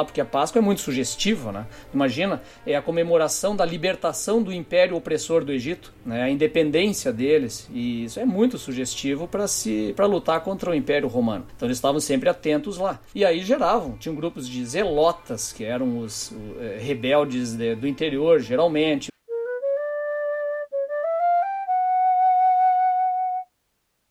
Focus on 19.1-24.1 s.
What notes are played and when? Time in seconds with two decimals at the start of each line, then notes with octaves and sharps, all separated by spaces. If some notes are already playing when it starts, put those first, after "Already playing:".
19.29 A#4
19.45 B4
19.61 C#5
19.76 D5
20.72 C#5
20.88 D5
21.03 E5
21.19 F5
21.42 G5
21.67 F#5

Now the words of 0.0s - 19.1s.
porque a Páscoa é muito sugestiva, né? Imagina, é a comemoração da libertação do império opressor do Egito, né, a independência deles. E isso é muito sugestivo para se para lutar contra o Império Romano. Então eles estavam sempre atentos lá. E aí geravam, tinham grupos de zelotas, que eram os uh, rebeldes de, do interior, geralmente.